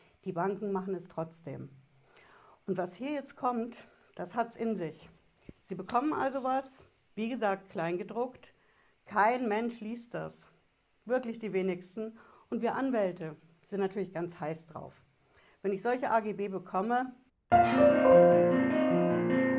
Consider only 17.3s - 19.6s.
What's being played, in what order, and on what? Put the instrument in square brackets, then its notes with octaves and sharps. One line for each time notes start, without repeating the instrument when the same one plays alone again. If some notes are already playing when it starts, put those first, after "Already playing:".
[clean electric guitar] A#2 [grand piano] F5
[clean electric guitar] C4
[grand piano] D5
[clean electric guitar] D#4
[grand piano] C5
[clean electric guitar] F3
A#2
C4
D#4
F3
A#2
C4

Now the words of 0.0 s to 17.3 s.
die Banken machen es trotzdem. Und was hier jetzt kommt, das hat es in sich. Sie bekommen also was, wie gesagt, kleingedruckt, kein Mensch liest das. Wirklich die wenigsten. Und wir Anwälte sind natürlich ganz heiß drauf. Wenn ich solche AGB bekomme,